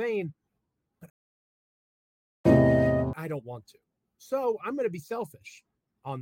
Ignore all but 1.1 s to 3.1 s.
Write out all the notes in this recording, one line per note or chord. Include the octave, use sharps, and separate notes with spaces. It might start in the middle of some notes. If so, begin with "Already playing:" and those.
E2 A2 C3 D#5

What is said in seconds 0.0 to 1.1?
Bane, but